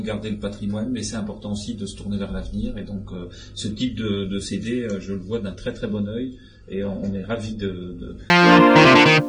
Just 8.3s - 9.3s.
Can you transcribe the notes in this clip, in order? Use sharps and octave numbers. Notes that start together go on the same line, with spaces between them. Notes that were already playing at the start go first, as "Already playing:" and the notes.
Already playing: F3
A#3 D4 F4 C5
D#3
C3
D3
D#3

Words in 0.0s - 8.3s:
garder le patrimoine, mais c'est important aussi de se tourner vers l'avenir, et donc ce type de, de CD, je le vois d'un très très bon œil, et on, on est ravis de, de,